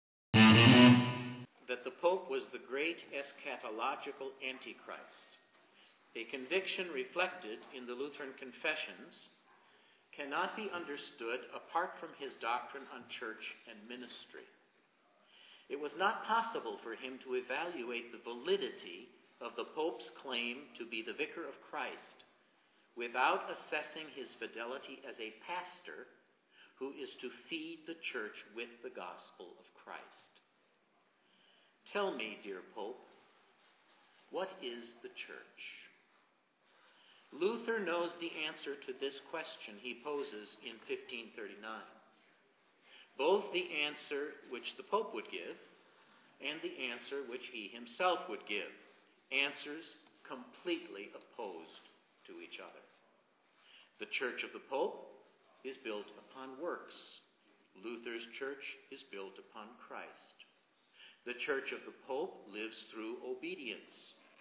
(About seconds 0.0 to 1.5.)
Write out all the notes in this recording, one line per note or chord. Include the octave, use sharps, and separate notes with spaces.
A2
A#2
C3
B2